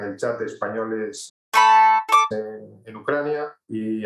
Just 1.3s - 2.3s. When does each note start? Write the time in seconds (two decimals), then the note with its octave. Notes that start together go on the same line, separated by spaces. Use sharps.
1.54 A3 A4 B5
2.09 A4 D6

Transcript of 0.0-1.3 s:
el chat de españoles